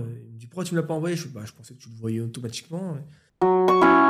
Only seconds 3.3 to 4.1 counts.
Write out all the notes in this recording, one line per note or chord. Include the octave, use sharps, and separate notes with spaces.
F#3
C#6
C#4 E4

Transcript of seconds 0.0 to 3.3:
Il me dit Pourquoi tu me l'as pas envoyé? Je, bah, je pensais que tu le voyais automatiquement.